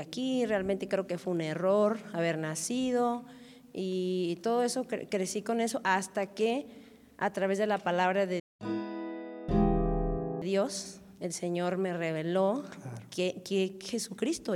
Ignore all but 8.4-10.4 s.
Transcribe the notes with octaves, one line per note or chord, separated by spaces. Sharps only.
G#3 B3 E4
D#1 C#3 E3 G#3 G4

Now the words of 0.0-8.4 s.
aquí? Realmente creo que fue un error haber nacido y todo eso, crecí con eso hasta que a través de la palabra de